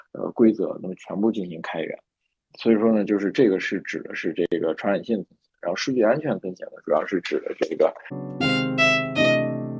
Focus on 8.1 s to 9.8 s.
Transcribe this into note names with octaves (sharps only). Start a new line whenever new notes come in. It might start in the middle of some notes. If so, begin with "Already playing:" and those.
Already playing: C#3 F#3 B3 D4
C3 D#3 G#3 C4 F5
E5
C3 E3 A3 D4 D#5